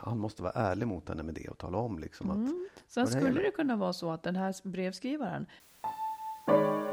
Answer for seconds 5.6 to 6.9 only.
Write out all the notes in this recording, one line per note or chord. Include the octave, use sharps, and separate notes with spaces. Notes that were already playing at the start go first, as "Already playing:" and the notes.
A5
D#3 G#3 C#5 D5 B5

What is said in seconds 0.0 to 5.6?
Han måste vara ärlig mot henne med det och tala om liksom att... Sen det skulle gäller. det kunna vara så att den här brevskrivaren,